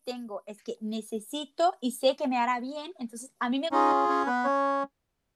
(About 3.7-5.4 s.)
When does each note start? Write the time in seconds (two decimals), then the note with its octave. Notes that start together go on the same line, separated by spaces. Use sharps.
3.71 C#4 D#4 F4 G#4 D#5
4.09 C#4 C#5
4.27 B3 B4
4.44 C#4 C#5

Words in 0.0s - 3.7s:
tengo, es que necesito y sé que me hará bien. Entonces, a mí me